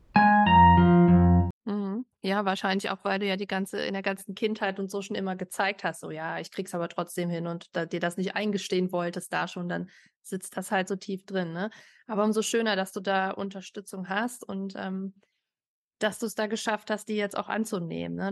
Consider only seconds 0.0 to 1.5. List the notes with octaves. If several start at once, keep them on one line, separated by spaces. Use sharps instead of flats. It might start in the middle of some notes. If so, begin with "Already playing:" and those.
G#3 G#5
F2 A#5
F3
F2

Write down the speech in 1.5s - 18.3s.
Mhm. Ja, wahrscheinlich auch, weil du ja die ganze, in der ganzen Kindheit und so schon immer gezeigt hast, so ja, ich krieg's aber trotzdem hin und da, dir das nicht eingestehen wolltest da schon, dann sitzt das halt so tief drin, ne? Aber umso schöner, dass du da Unterstützung hast und ähm, dass du es da geschafft hast, die jetzt auch anzunehmen, ne?